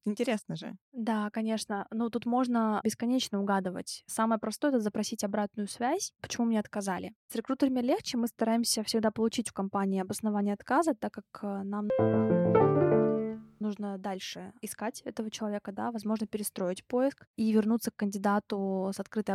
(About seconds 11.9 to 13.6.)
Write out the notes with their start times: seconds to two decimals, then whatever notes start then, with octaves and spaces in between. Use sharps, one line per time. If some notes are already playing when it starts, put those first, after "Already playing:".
Already playing: C5
11.99 A2
12.13 A3
12.30 F3
12.45 A2
12.55 A4
12.60 D3 G4
12.75 D4
12.81 F4
12.91 A3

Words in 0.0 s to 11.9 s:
Интересно же. Да, конечно. Ну, тут можно бесконечно угадывать. Самое простое— это запросить обратную связь, почему мне отказали. С рекрутерами легче, мы стараемся всегда получить в компании обоснование отказа, так как э, нам